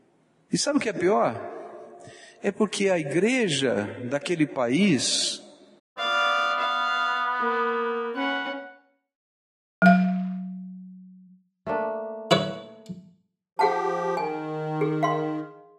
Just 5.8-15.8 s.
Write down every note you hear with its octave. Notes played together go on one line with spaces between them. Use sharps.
B3 D5 F5
F5
A#3
C#4 B4 F#5
F#3 F5
A3 A#3 D4
E4 B4 C#5
F3 G4 G#4 F#5 A5
D#3 G#5
G#4
F5 C6